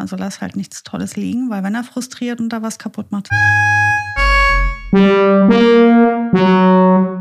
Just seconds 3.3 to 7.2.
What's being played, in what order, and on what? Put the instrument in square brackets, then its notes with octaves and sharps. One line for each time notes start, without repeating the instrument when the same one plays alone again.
[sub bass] G#2 [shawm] G#5
[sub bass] G1 [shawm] C#5
[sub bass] F1
[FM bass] G3
A#3
F#3